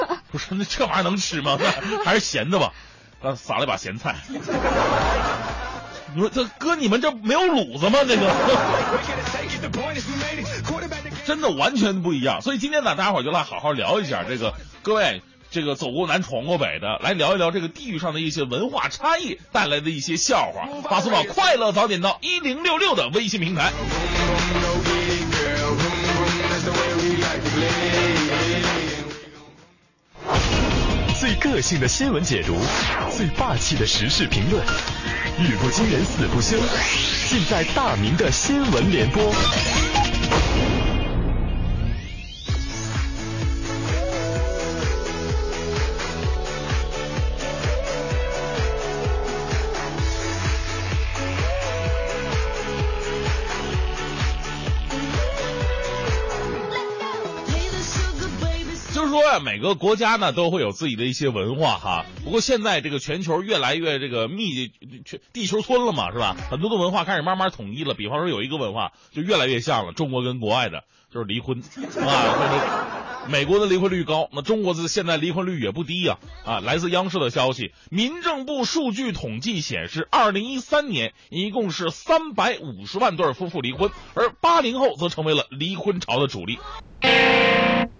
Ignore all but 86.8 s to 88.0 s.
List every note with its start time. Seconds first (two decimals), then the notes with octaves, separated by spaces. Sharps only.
87.04 A#3 C4